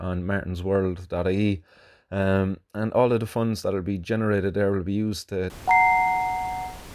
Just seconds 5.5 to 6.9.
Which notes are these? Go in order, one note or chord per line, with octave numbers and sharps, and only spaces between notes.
F#5 A#5 C7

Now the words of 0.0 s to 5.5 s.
on martinsworld.ie. Um, and all of the funds that will be generated there will be used to,